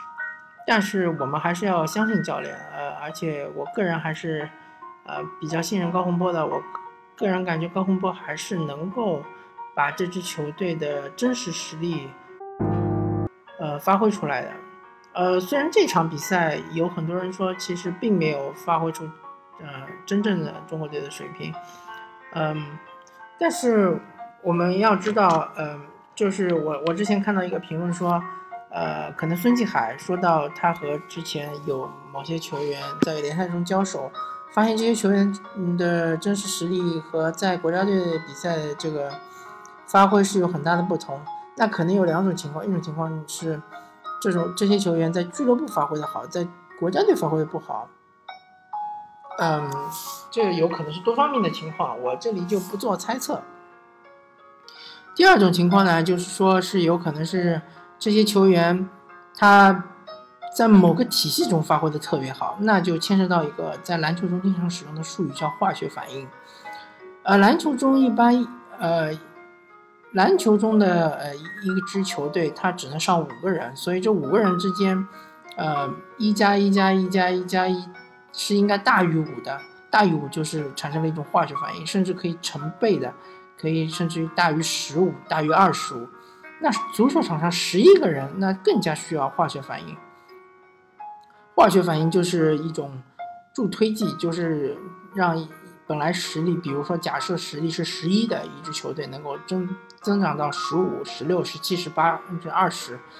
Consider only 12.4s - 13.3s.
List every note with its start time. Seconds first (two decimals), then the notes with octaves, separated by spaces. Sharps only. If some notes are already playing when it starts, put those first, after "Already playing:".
Already playing: G4
12.60 G#1 G#2 F3